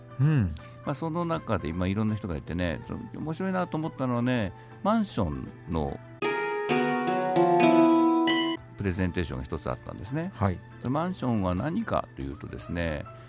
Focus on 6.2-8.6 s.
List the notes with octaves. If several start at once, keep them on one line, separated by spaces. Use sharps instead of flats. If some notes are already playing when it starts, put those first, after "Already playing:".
G#4 A#4
B3 F#4 A#4
F#3
F3
B3 E4
B5 C6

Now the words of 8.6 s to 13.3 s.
プレゼンテーションが一つあったんですね。はい、マンションは何かというとですね、